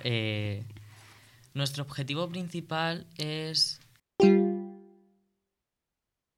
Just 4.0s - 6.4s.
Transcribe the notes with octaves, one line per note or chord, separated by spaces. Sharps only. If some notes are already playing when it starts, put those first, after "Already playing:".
G3 F4 G4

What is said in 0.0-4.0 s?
Eh, nuestro objetivo principal es